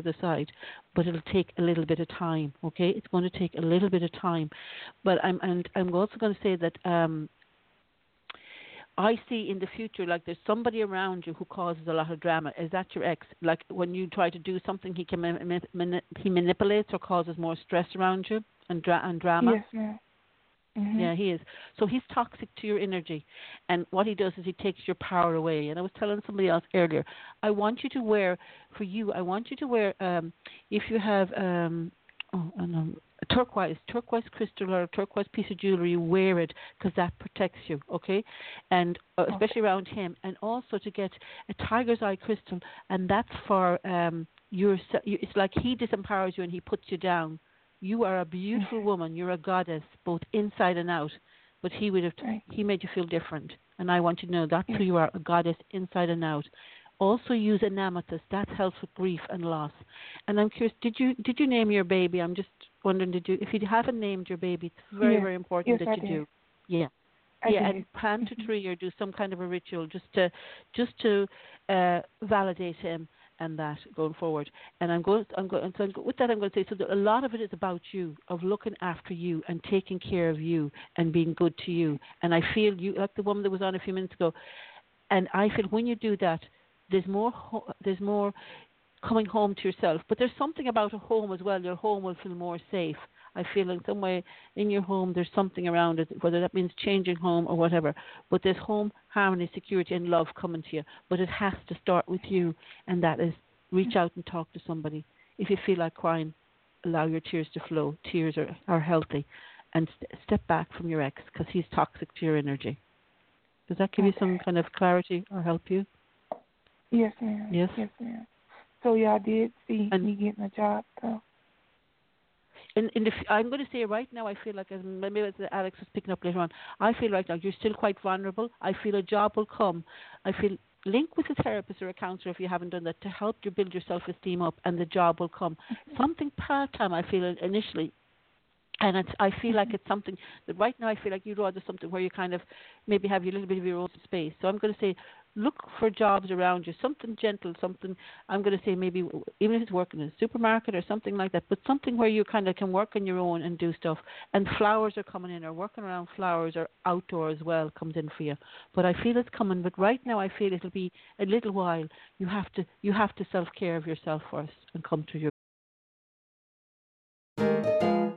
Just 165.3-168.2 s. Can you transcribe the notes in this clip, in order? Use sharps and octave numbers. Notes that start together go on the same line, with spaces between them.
D#3 G#3 A3 G4 A#4
A4 D#5
F3 G#3 B4 F5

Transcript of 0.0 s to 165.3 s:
other side, but it'll take a little bit of time. Okay, it's going to take a little bit of time, but I'm and I'm also going to say that um, I see in the future like there's somebody around you who causes a lot of drama. Is that your ex? Like when you try to do something, he can mani- mani- he manipulates or causes more stress around you and dra- and drama. Yes, ma'am. Mm-hmm. Yeah, he is. So he's toxic to your energy, and what he does is he takes your power away. And I was telling somebody else earlier, I want you to wear for you. I want you to wear um if you have um oh, and um, turquoise, turquoise crystal or a turquoise piece of jewelry, wear it because that protects you, okay? And uh, especially around him, and also to get a tiger's eye crystal, and that's for um your. It's like he disempowers you and he puts you down. You are a beautiful woman. You're a goddess, both inside and out. But he would have. He made you feel different, and I want you to know that's who you are, a goddess inside and out. Also use an amethyst. That helps with grief and loss. And I'm curious, did you did you name your baby? I'm just wondering, did you? If you haven't named your baby, it's very Yeah. very important Yes, that I you did. do. Yeah. I yeah, did. and plant a tree or do some kind of a ritual just to just to uh, validate him and that going forward. And I'm going, I'm going, so I'm, with that, I'm going to say so. That a lot of it is about you, of looking after you and taking care of you and being good to you. And I feel you, like the woman that was on a few minutes ago. And I feel when you do that, there's more, there's more coming home to yourself. But there's something about a home as well. Your home will feel more safe. I feel in some way in your home there's something around it, whether that means changing home or whatever. But there's home harmony, security, and love coming to you. But it has to start with you, and that is reach out and talk to somebody. If you feel like crying, allow your tears to flow. Tears are, are healthy, and st- step back from your ex because he's toxic to your energy. Does that give you some kind of clarity or help you? Yes, ma'am. Yes. Yes, ma'am. So y'all did see And- me getting a job, though. in, in the, f- I'm going to say right now, I feel like, as maybe as Alex was picking up later on, I feel right now you're still quite vulnerable. I feel a job will come. I feel link with a therapist or a counselor if you haven't done that to help you build your self esteem up, and the job will come. Mm-hmm. Something part time, I feel initially. And it's, I feel like mm-hmm. it's something that right now I feel like you'd rather something where you kind of maybe have your little bit of your own space. So I'm going to say look for jobs around you, something gentle, something I'm going to say maybe even if it's working in a supermarket or something like that, but something where you kind of can work on your own and do stuff. And flowers are coming in, or working around flowers or outdoor as well comes in for you. But I feel it's coming. But right now I feel it'll be a little while. You have to you have to self care of yourself first and come through your